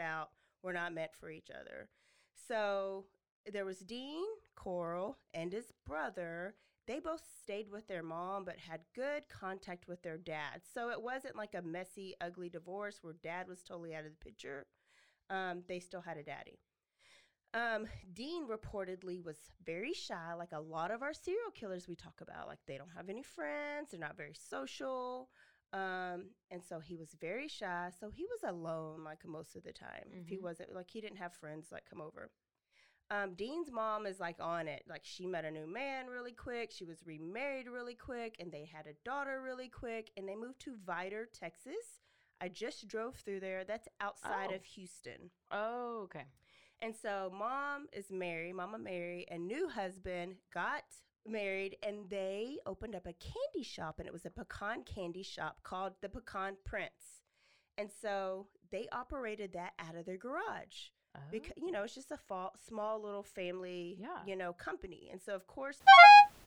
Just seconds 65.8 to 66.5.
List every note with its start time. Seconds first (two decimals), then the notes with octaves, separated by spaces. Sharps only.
65.88 G5
65.93 C#6
65.98 F5
66.03 G#5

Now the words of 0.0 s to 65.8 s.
out. We're not meant for each other. So there was Dean Corll and his brother. They both stayed with their mom, but had good contact with their dad. So it wasn't like a messy, ugly divorce where dad was totally out of the picture. Um, they still had a daddy. Um, Dean reportedly was very shy, like a lot of our serial killers we talk about. Like they don't have any friends, they're not very social. Um, and so he was very shy. So he was alone like most of the time. If he Mhm. wasn't like he didn't have friends like come over. Um, Dean's mom is like on it. Like she met a new man really quick. She was remarried really quick, and they had a daughter really quick. And they moved to Vidor, Texas. I just drove through there. That's outside Oh. of Houston. Oh, okay. And so mom is married, Mama Mary, and new husband got married, and they opened up a candy shop, and it was a pecan candy shop called the Pecan Prince. And so they operated that out of their garage Oh. because you know it's just a small little family Yeah. you know company and so of course